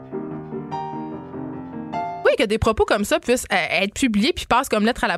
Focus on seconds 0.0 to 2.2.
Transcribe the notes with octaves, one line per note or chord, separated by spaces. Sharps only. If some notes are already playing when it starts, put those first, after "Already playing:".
Already playing: C2
C3 D#3 G3 A#3
D#2
D3 G3 A#3
D#2 G5 A#5
D#3 A#3
F1
F2 C3 D#3
F2
D#3 A#3
A1 F5 A5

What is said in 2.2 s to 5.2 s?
Oui, que des propos comme ça puissent être publiés puis passent comme lettre à la